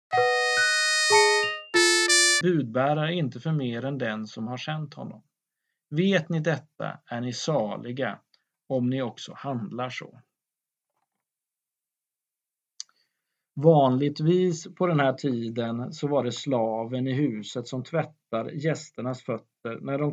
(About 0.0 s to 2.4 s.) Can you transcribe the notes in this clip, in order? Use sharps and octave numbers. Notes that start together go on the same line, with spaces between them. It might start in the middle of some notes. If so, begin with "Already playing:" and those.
B4 D#5 F#5
F#6
G#4 A5 C#7
F7
F4 A4
D5